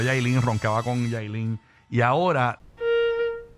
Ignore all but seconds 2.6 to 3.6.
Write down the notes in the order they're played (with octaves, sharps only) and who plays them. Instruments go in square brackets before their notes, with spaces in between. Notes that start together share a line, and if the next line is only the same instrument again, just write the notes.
[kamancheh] A#4